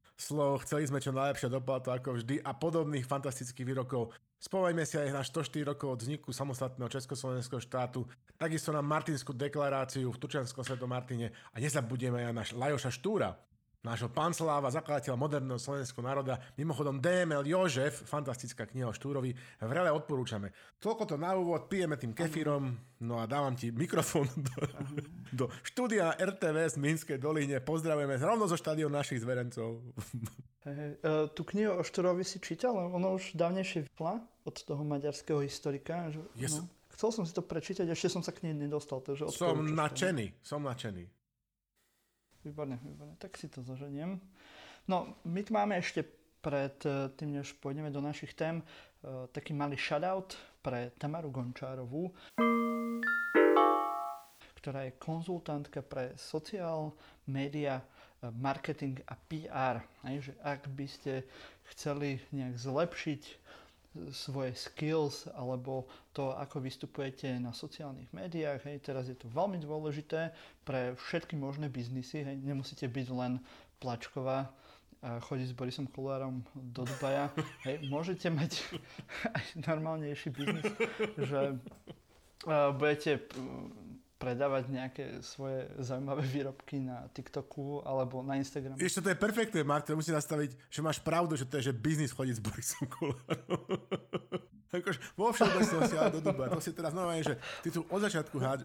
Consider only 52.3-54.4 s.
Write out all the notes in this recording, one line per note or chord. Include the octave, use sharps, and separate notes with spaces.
A#3 A#4 D6 C7
F6 A6
D#4 F4 G4 A4 B4 D5
F5 G#5 C#6 D6 E6